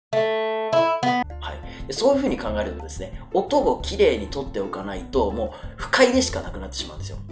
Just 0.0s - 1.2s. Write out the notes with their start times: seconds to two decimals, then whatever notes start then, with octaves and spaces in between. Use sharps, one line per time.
0.13 A3
0.73 E4
1.03 B3